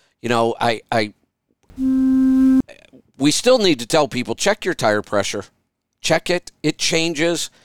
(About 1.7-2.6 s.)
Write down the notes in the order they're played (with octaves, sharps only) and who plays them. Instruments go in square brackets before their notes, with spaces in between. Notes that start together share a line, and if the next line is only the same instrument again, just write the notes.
[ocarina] C4